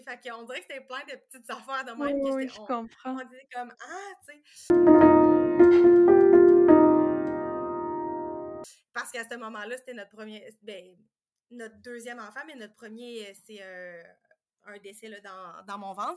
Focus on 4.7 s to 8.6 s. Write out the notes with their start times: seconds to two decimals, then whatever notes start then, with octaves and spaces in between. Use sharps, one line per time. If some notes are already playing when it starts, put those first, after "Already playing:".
Already playing: D#4 F4
4.87 D#4
4.94 F4
5.01 D#4
5.59 F4
5.84 F4
6.08 G4
6.33 F4
6.68 D#4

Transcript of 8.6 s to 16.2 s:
Parce qu'à ce moment-là, c'était notre premier, ben, notre deuxième enfant, mais notre premier, c'est un un décès là, dans, dans, mon ventre.